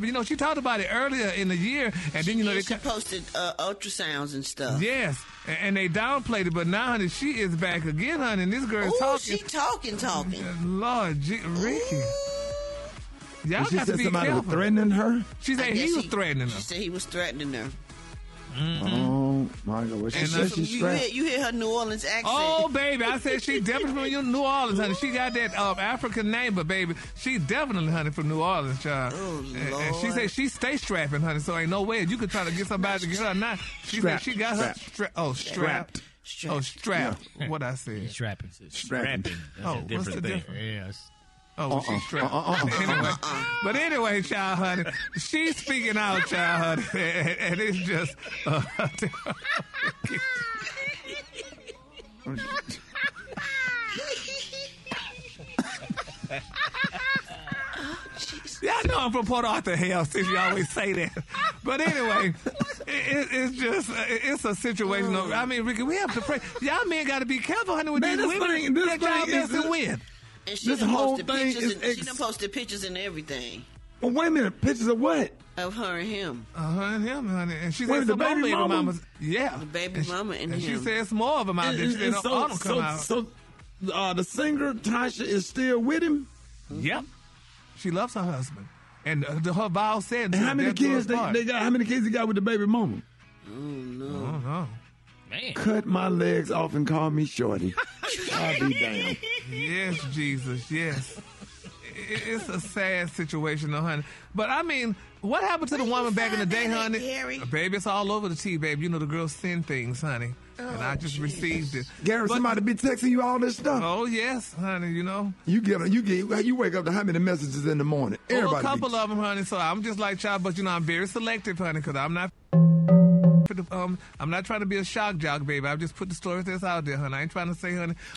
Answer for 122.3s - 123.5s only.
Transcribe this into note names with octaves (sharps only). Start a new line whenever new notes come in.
E3
F3
E3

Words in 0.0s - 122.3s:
You know, she talked about it earlier in the year, and then you know Yeah, they she posted uh, ultrasounds and stuff. Yes, and, and they downplayed it, but now, honey, she is back again, honey, and this girl is Ooh, talking. she talking, talking. Lord, G- Rickey. Y'all she got said to be somebody careful. was threatening her. She said he was threatening her. She said he was threatening her. Oh my God! Well, she said she's You strapped. hear, you hear her New Orleans accent. Oh, baby, I said she definitely from New Orleans, honey. She got that um, African name, but baby, she definitely, honey, from New Orleans, child. Oh, and, and she Lord. said she stay strapping, honey, so ain't no way you could try to get somebody to get her not. She Strapped, said she got her strapped. stra- oh strapped. Strapped. Oh, strapped. What I said. Strapping. Strapping. That's Oh, a what's different the thing. difference? Yes. Oh, Uh-uh, she's strapped. uh-uh, uh-uh, anyway, Uh-uh. but anyway, child, honey, she's speaking out, child, honey, and, and it's just. Uh, Yeah, I know I'm from Port Arthur, hell, since you always say that. But anyway, it, it, it's just, uh, it's a situation. of- I mean, Rickey, we have to pray. Y'all men got to be careful, honey, with Man, these this women thing- this that y'all is- messing with. And she this done whole posted thing pictures is and, she done posted pictures and everything Well, wait a minute. Pictures of what? of her and him. Uh huh, and him, honey. And she Wait, said the some more baby baby mama? mamas. Yeah. The baby and she, mama and and she him. said some more of them out there. She said, And "Oh, all them come so, out. so uh, the singer Tasha is still with him. Yep. She loves her husband. And uh, the, her vow said, And how many death do us kids they, they got? How many kids he got with the baby mama? I don't know. Man. Cut my legs off and call me Shorty. I'll be damned. Yes, Jesus, yes. It's a sad situation, though, honey. But I mean, what happened to the woman back in the day, honey? Baby, it's all over the tea, baby. You know the girls send things, honey, and I just received it. Gary, But- somebody be texting you all this stuff. Oh yes, honey. You know, You get you get you wake up to how many messages in the morning? Well, Everybody. a couple of them, honey. So I'm just like child, but you know I'm very selective, honey, because I'm not